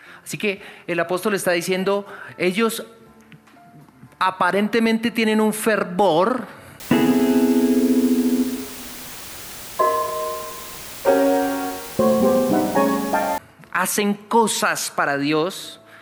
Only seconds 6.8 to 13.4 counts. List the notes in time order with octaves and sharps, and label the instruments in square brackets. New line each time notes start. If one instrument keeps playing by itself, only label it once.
[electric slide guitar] B3 C4 E4 G#4 A4
[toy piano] F#4 A#4 D#5 C6
[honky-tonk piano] C#4 F#4 G4 A#4 C#5
[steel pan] A3 F#4 C5 C#5
G3 B3 G4 G#4 C5
G3 D4 D#4 E5 F#5 B5
A3 C#4 G#4 C#5 G#5 A#5
D#5 F5 G5 A5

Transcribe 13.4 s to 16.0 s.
hacen cosas para Dios,